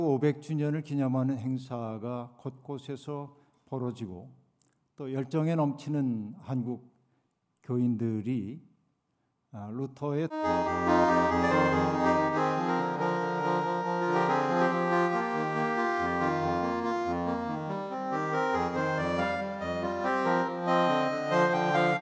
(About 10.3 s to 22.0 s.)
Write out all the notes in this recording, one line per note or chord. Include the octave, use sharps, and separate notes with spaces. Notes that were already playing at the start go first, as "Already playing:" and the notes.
Already playing: D#4
F2 G#4
F2 G4
D#4 F4
F2 G4
F2 G#4
D5
D#3 C5
F2 G#4
D#4
G4
D#3
C4 G#4
F3
A#4
D3
F3 A#4
D3
F3
F3
F3
F4
D3
G4
C4 G#4
F3
G4
F3
F4
A#3
D#3
A#3
F4
F2
D#3 F4
F2
A#3
F4
F2
A#3
D#3
G3
C4
D#3 G4
C4 A#4
F2 G#4
D#3 C5
F2 D5
G3 F5
G3
F2 D#5
G3 F4
C4 G4
F3 A#4
F3
C4 D#5
D3
D3
F3 C5
D3 G5
F3 F5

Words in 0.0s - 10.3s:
500주년을 기념하는 행사가 곳곳에서 벌어지고 또 열정에 넘치는 한국 교인들이 아, 루터의